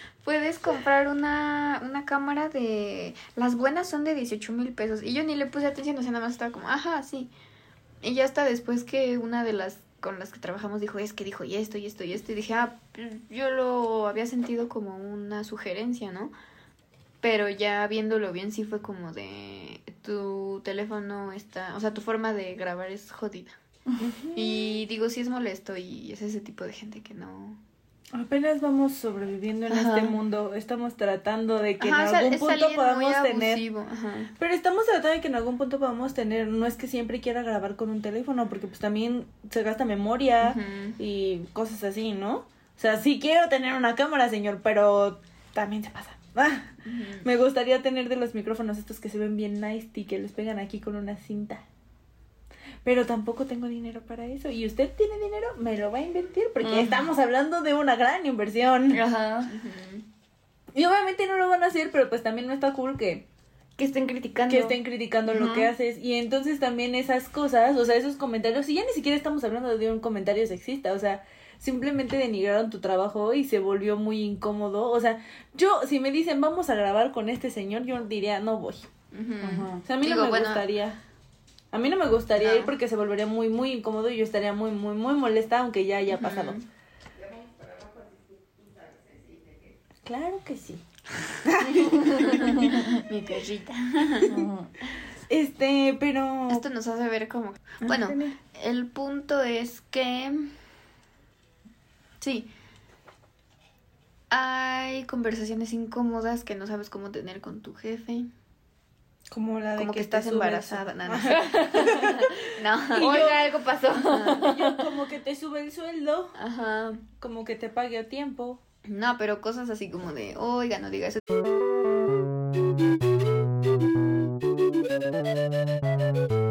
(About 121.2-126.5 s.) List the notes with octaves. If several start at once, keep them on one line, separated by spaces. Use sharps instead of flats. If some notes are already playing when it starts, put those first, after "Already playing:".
F#3 A4
A3 G4
B3
A3
C#3
F#4
E4
B2 F#4
G4
A4
G4
E4
B2
D3 F#4
F#4
E4
B4
C#3 C#5
C#5
C#3
E3 D5
D3 E5
D5
D5
D5
C#3 E5
D5
B4
A2 A4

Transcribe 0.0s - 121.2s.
puedes comprar una, una cámara de, las buenas son de 18 mil pesos y yo ni le puse atención, o sea, nada más estaba como, ajá, sí. Y ya hasta después que una de las con las que trabajamos dijo, es que dijo y esto y esto y esto, y dije, ah, yo lo había sentido como una sugerencia, ¿no? Pero ya viéndolo bien sí fue como de tu teléfono está, o sea, tu forma de grabar es jodida. Y digo, sí es molesto y es ese tipo de gente que no... Apenas vamos sobreviviendo en Ajá. este mundo, estamos tratando de que Ajá, en algún es punto podamos tener... ajá. Pero estamos tratando de que en algún punto podamos tener, no es que siempre quiera grabar con un teléfono, porque pues también se gasta memoria y cosas así, ¿no? O sea, sí quiero tener una cámara, señor, pero también se pasa. Ah, Me gustaría tener de los micrófonos estos que se ven bien nice y que les pegan aquí con una cinta. Pero tampoco tengo dinero para eso. ¿Y usted tiene dinero? Me lo va a invertir porque estamos hablando de una gran inversión. Ajá. Y obviamente no lo van a hacer, pero pues también no está cool que Que estén criticando. que estén criticando lo que haces y entonces también esas cosas, o sea, esos comentarios, y ya ni siquiera estamos hablando de un comentario sexista, o sea, simplemente denigraron tu trabajo y se volvió muy incómodo, o sea, yo si me dicen vamos a grabar con este señor, yo diría no voy, Ujú. o sea, a mí Digo, no me bueno, gustaría, a mí no me gustaría No. ir porque se volvería muy muy incómodo y yo estaría muy muy muy molesta aunque ya haya pasado. Claro que sí. Mi perrita. Este, pero Esto nos hace ver como... Bueno, dime. el punto es que... Sí. Hay conversaciones incómodas que no sabes cómo tener con tu jefe. Como la de Como que, estás embarazada. No, no. no. Y yo- Oiga, algo pasó. Y yo como que te sube el sueldo, Ajá. como que te pague a tiempo. No, pero cosas así como de, oiga, no diga eso.